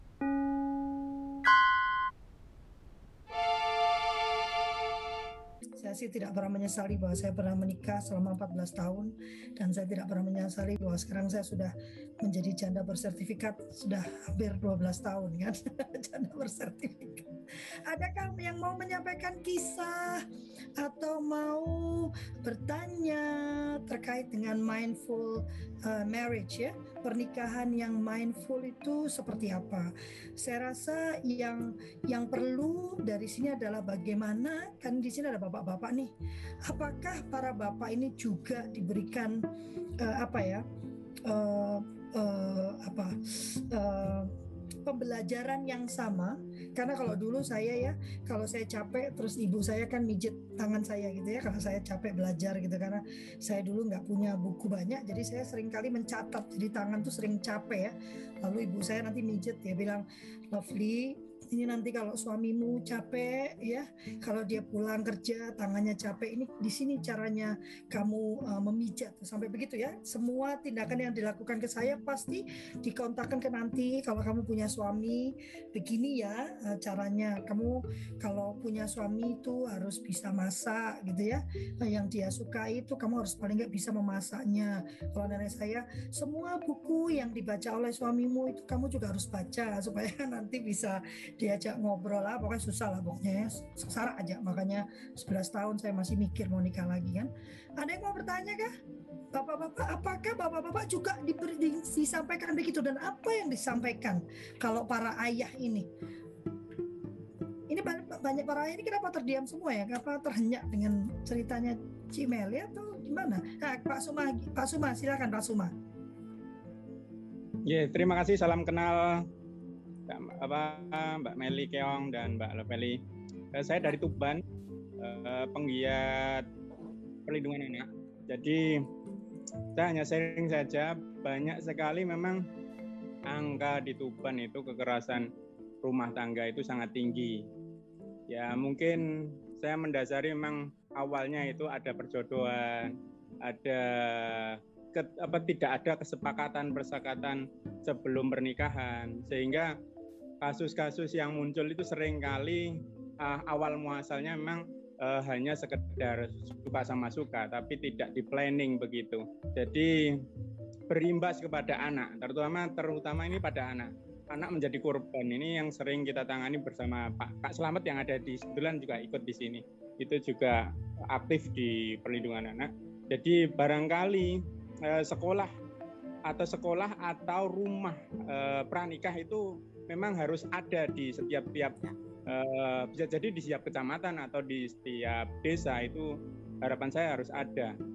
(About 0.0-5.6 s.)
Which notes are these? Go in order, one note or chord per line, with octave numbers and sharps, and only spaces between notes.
C#4
C6 F#6 G#6 B6
A4 F5 D6